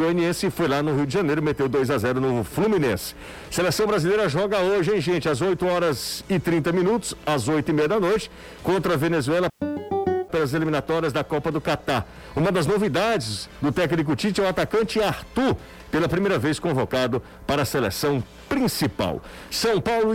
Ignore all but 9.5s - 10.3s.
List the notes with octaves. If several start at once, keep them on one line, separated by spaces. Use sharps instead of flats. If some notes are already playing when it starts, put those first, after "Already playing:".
D4
G#4
G4
F#4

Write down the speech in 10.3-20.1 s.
pelas eliminatórias da Copa do Catar. Uma das novidades do técnico Tite é o atacante Arthur, pela primeira vez convocado para a seleção principal. São Paulo